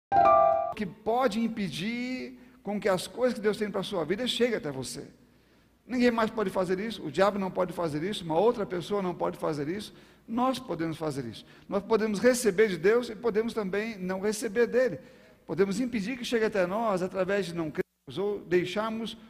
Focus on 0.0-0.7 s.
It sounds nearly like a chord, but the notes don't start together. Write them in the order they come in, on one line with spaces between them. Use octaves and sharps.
G5 F5 E5 D6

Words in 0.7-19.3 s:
que pode impedir com que as coisas que Deus tem para a sua vida cheguem até você. Ninguém mais pode fazer isso, o diabo não pode fazer isso, uma outra pessoa não pode fazer isso, nós podemos fazer isso. Nós podemos receber de Deus e podemos também não receber dele. Podemos impedir que chegue até nós através de não crer ou deixarmos